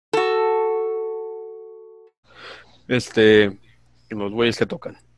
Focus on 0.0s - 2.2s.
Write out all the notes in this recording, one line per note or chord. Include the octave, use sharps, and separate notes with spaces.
F#4 A4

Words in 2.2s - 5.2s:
este los güeyes que tocan.